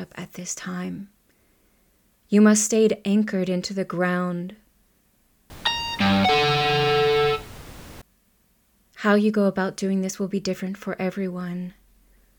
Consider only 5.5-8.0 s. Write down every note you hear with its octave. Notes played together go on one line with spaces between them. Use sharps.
A#5
G2
A4 F#5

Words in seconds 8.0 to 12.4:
How you go about doing this will be different for everyone.